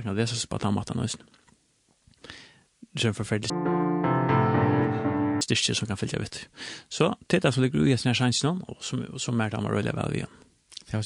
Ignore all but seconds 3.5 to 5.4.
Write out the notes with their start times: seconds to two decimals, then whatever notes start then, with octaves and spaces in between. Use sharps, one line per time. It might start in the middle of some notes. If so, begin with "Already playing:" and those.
Already playing: D3 F3
3.65 D3 F3
4.03 C3 E3
4.29 A2 C3
4.54 G2 A#2
4.79 A2
5.05 G2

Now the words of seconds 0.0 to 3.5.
kan läsas på tamatan ösn ja som förfärligt